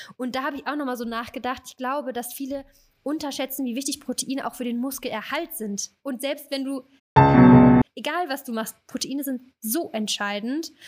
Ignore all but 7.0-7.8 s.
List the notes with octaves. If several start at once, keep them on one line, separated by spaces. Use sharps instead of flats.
C#2 A5
B2 F#3
C#2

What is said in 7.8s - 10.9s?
egal was du machst, Proteine sind so entscheidend.